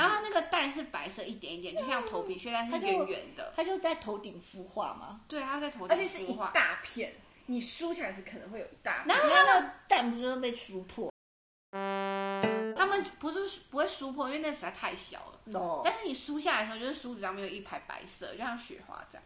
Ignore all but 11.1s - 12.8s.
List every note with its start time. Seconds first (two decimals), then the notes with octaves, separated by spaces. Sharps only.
11.74 G3
12.43 A3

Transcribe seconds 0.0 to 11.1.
然后那个蛋是白色一点一点，就像头皮屑，但是圆圆的。它就，在头顶孵化吗？对，它在头顶孵化，而且是一大片。你梳起来是可能会有一大，然后它的蛋不就是被梳破？